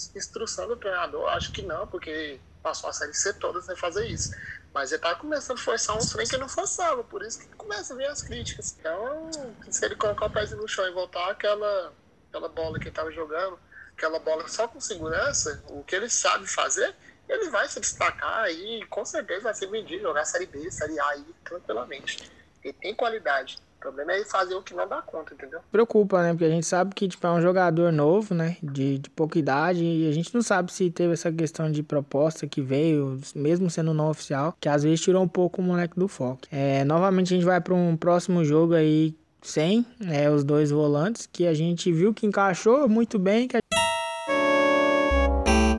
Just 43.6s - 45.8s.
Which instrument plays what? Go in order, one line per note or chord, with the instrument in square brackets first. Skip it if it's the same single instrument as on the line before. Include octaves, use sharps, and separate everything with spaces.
[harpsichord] E5 A#5
[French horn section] F#2 A2 D4 [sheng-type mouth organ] C#5
[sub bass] C2 [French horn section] G2 C#4
[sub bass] C2 [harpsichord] A2 G4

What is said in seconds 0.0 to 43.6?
instrução do treinador, acho que não, porque passou a série C toda sem fazer isso. Mas ele tá começando a forçar um trem que não forçava, por isso que começa a vir as críticas. Então, se ele colocar o pezinho no chão e voltar aquela, aquela bola que ele tava jogando, aquela bola só com segurança, o que ele sabe fazer, ele vai se destacar e com certeza vai ser vendido, jogar Série B, Série A aí tranquilamente. Ele tem qualidade. O problema é ele fazer o que não dá conta, entendeu? Preocupa, né? Porque a gente sabe que tipo, é um jogador novo, né? De, de pouca idade. E a gente não sabe se teve essa questão de proposta que veio, mesmo sendo não oficial, que às vezes tirou um pouco o moleque do foco. É, novamente a gente vai para um próximo jogo aí sem é, os dois volantes, que a gente viu que encaixou muito bem, que a